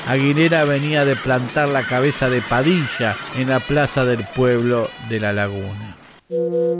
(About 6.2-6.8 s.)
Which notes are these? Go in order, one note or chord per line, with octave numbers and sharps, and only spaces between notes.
F3 B4
B4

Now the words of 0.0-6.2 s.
Aguilera venía de plantar la cabeza de Padilla en la plaza del pueblo de la Laguna.